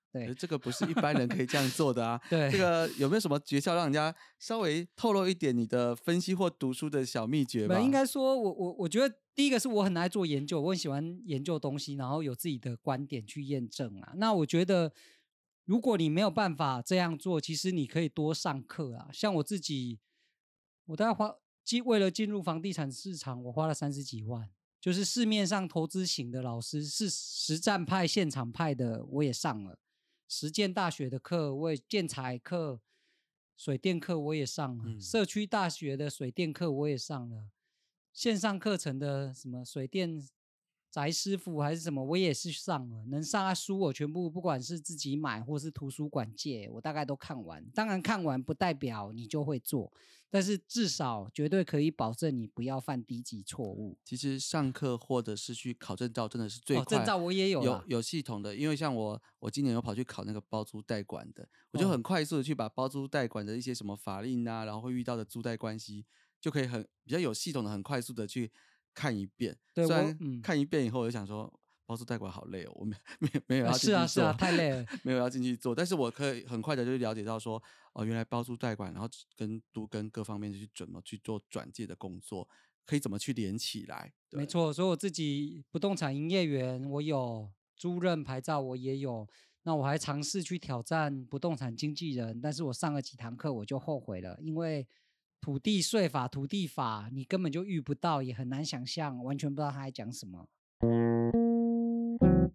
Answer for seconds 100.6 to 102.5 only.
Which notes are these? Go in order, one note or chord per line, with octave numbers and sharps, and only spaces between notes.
A#2
A#3
C#2 E3 F#3 C4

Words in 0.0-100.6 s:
对这个不是一般人可以这样做的啊。对这个有没有什么诀窍，让人家稍微透露一点你的分析或读书的小秘诀吧？没应该说我我我觉得第一个是我很爱做研究，我很喜欢研究东西，然后有自己的观点去验证啊。那我觉得，如果你没有办法这样做，其实你可以多上课啊。像我自己，我大概花进为了进入房地产市场，我花了三十几万。就是市面上投资型的老师，是实战派、现场派的，我也上了。实践大学的课，我也建材课、水电课我也上了，嗯社区大学的水电课我也上了，线上课程的什么水电宅师傅还是什么，我也是上了。能上啊书我全部不管是自己买或是图书馆借，我大概都看完。当然看完不代表你就会做，但是至少绝对可以保证你不要犯低级错误。其实上课或者是去考证照，真的是最哦，快。证照我也有有有系统的，因为像我，我今年有跑去考那个包租代管的，我就哦很快速的去把包租代管的一些什么法令啊，然后会遇到的租贷关系，就可以很比较有系统的、很快速的去看一遍。对我虽然嗯看一遍以后，我就想说包租代管好累哦，我没没 没有要啊进去做，是啊是啊，太累了。没有要进去做，但是我可以很快的就了解到说，哦，原来包租代管，然后跟都跟各方面去怎么去做转介的工作，可以怎么去连起来。对没，错，所以我自己不动产营业员，我有租赁牌照，我也有。那我还尝试去挑战不动产经纪人，但是我上了几堂课我就后悔了，因为土地税法、土地法你根本就遇不到，也很难想象，完全不知道他在讲什么。